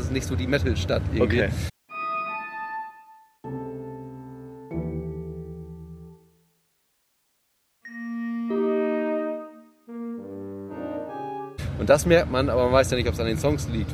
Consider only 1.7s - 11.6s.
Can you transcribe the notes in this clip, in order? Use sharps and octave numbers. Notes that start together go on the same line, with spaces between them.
E5 D#6
A5
C#2 C3 A4
D#2 E3 G4 C#7
A#3 A#6
D#4 G4
A#3
G2
F2 A#2 D4 D#4
C#3 G4 G#5